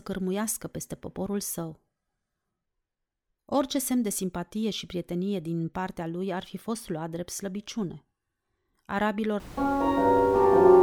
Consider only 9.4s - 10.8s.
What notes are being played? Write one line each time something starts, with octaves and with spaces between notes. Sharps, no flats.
C#4
C#4 A#4 A#5
G2
G4 A4 A#4 C6
F#2 F4 C5 C#5
G4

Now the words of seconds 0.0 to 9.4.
cărmuiască peste poporul său. Orice semn de simpatie și prietenie din partea lui ar fi fost luat drept slăbiciune. Arabilor